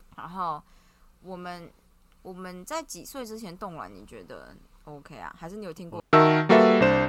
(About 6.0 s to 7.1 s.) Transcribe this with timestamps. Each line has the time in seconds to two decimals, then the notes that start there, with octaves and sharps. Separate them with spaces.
6.13 D#3 F#4 A#4 E5 A5 E6
6.49 G3 A#3 F#4 A4 B4 E5
6.80 C2 D4 C5 E7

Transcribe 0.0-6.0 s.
然后我们我们在几岁之前冻卵？你觉得？OK 啊，还是你有听过？